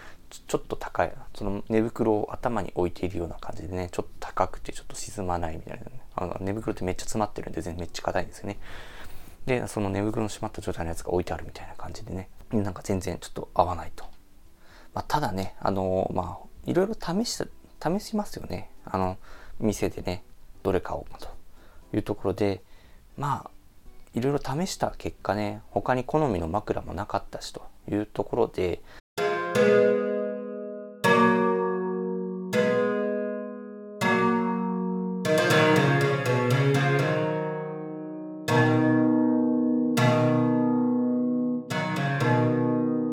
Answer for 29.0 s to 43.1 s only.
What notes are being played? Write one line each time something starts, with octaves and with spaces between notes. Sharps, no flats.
F3 G#3
G#3 B3
F#3 A#3
G#3 B3
F#3 A#3
D#3
F3
D#3 F#3
C#3 F3
C#3
B2
C#3
C#3 F3
D#3 F#3
B2 D#3
B2 D#3
D#3 F#3
C#3 F3
B2 D#3